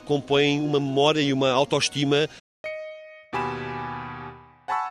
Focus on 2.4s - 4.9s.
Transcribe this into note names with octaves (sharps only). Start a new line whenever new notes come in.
D#5 C#7
D#2 B2 G4 G#5 B5 E7
F#5 G#5 A5 B5 C#6 E6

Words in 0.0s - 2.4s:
compõem uma memória e uma autoestima